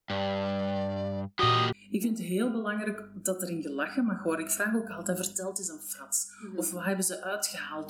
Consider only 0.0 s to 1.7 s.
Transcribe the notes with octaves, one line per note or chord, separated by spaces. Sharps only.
G2 D5
A#2 F#3 F#4 G4 D#5 D#6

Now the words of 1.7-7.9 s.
Ik vind het heel belangrijk dat erin gelachen mag worden. Ik vraag ook altijd, vertelt eens een frats. Mm-hmm. Of wat hebben ze uitgehaald?